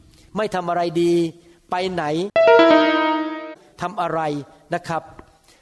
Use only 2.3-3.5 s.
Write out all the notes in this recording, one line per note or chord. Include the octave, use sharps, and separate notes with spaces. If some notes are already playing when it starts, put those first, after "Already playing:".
E5
A#4
E4
D#4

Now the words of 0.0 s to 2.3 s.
ไม่ทำอะไรดีไปไหน